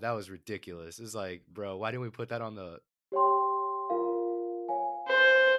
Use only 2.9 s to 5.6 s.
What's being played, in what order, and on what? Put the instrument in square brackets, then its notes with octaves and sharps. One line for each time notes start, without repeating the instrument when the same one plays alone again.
[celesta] G4 C#5 G5 C6
F4 A#4 F5
C#5 F5 G#5
[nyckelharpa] C5